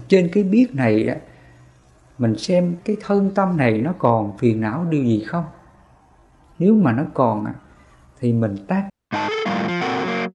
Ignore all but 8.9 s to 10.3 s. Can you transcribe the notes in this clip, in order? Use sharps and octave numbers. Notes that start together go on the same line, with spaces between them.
G#2 D#4 G4 A5
G#4 A4
F2 A2 G3 A#3 F4
F3
A#2 C4 F#4 A4 A#4 F#5
F#3 A#3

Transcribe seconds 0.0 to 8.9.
trên cái biết này đó mình xem cái thân tâm này nó còn phiền não điều gì không? Nếu mà nó còn thì mình tác